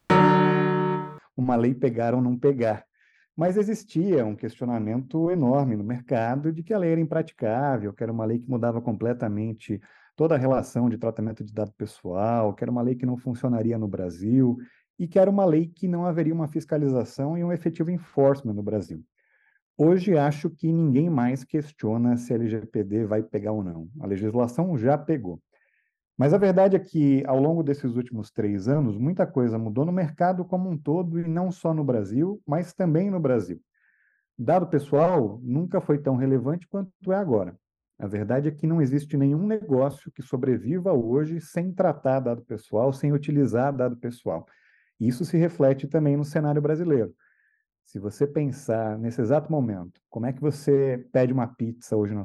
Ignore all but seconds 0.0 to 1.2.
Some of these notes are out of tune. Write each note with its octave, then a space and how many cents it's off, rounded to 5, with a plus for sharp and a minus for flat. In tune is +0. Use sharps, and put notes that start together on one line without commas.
D3 +35 F#3 +0 D4 +0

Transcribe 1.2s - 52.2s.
uma lei pegar ou não pegar. Mas existia um questionamento enorme no mercado de que a lei era impraticável, que era uma lei que mudava completamente toda a relação de tratamento de dado pessoal, que era uma lei que não funcionaria no Brasil e que era uma lei que não haveria uma fiscalização e um efetivo enforcement no Brasil. Hoje acho que ninguém mais questiona se a LGPD vai pegar ou não. A legislação já pegou. Mas a verdade é que, ao longo desses últimos três anos, muita coisa mudou no mercado como um todo, e não só no Brasil, mas também no Brasil. Dado pessoal nunca foi tão relevante quanto é agora. A verdade é que não existe nenhum negócio que sobreviva hoje sem tratar dado pessoal, sem utilizar dado pessoal. Isso se reflete também no cenário brasileiro. Se você pensar nesse exato momento, como é que você pede uma pizza hoje na